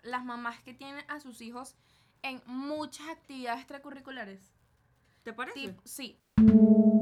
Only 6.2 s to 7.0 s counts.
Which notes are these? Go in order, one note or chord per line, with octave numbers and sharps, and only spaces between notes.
A3
G#3 A#3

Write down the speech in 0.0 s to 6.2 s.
Las mamás que tienen a sus hijos en muchas actividades extracurriculares. ¿Te parece? Tip- sí.